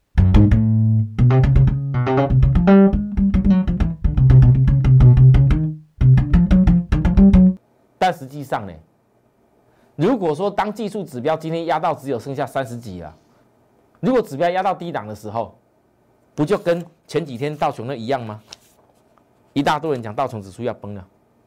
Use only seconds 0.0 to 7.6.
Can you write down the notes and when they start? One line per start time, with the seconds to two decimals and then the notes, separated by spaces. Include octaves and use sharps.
0.18 F#2
0.34 G#2
0.51 A2
1.19 B2
1.30 C3
1.43 C#3
1.56 C#3
1.67 C#3
1.94 B2
2.06 C3
2.17 C#3
2.30 C3
2.42 C#3
2.55 F3
2.67 G3
2.93 G#3
3.17 G3
3.34 F#3
3.44 G3
3.50 F#3
3.67 F3
3.80 E3
4.04 D3
4.17 C3
4.30 C3
4.42 B2
4.55 C3
4.67 C#3
4.84 C3
5.00 B2
5.17 C3
5.34 C#3
5.50 D#3
6.01 C3
6.17 D3
6.33 F3
6.51 F#3
6.67 F3
6.92 D#3
7.05 F3
7.17 G3
7.33 F#3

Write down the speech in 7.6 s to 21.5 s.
但实际上呢，如果说当技术指标今天压到只有剩下三十几了。如果指标压到低档的时候，不就跟前几天道琼那一样吗？一大堆人讲道琼指数要崩了，